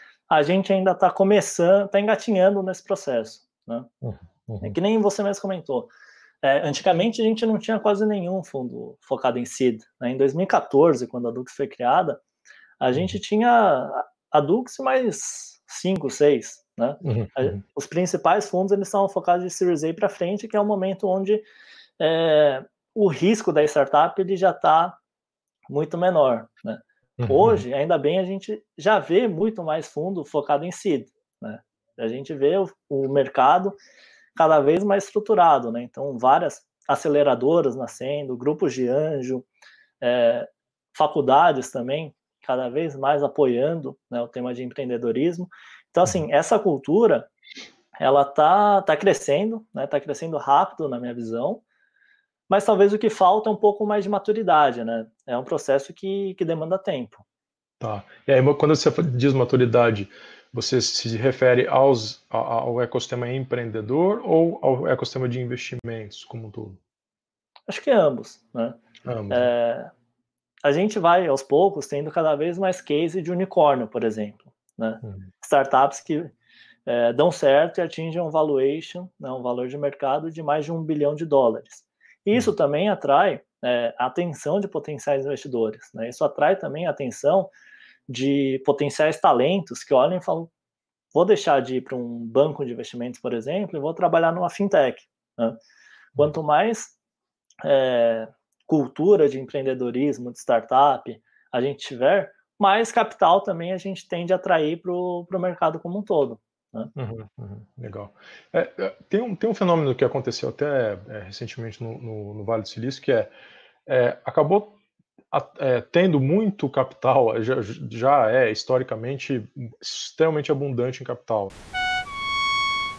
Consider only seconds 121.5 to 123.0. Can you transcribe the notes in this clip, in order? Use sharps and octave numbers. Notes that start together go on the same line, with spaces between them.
F#5
C#6